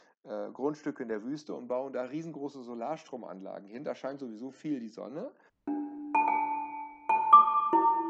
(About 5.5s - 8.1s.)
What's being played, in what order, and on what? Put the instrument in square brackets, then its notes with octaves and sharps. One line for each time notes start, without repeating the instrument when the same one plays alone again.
[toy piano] D4
A5
G#5
A5
D6
E4